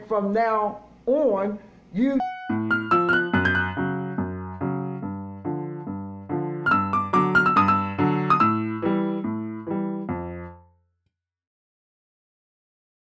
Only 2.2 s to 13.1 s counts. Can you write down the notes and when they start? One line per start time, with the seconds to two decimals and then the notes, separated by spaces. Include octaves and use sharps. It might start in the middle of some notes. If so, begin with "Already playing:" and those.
Already playing: F#5
2.49 A2
2.71 F6
2.91 F3 E6
3.09 F6
3.13 F#6
3.34 F#2 F#6
3.45 G6
3.55 F#6
3.77 C#3 F#3
4.18 F#2
4.61 C#3 F#3
5.02 G2
5.45 D3 F3
5.87 G2
6.29 D3 F3
6.66 F6
6.71 G2 E6
6.93 D6
7.13 D3 F#3 D6
7.35 F6
7.46 E6
7.56 G2 D#6
7.68 E6
7.98 D3 F#3
8.30 D#6
8.40 A2 E6
8.82 E3 G3
9.24 A2
9.67 E3 G3
10.09 F2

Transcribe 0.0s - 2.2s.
from now on, you